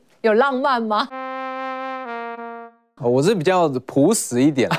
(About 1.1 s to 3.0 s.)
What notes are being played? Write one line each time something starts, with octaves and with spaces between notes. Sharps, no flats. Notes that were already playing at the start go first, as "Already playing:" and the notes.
Already playing: C4
A#3
A#3